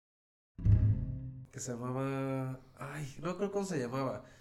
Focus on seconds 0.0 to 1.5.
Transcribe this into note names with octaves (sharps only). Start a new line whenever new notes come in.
E3
G#2
G#3
C3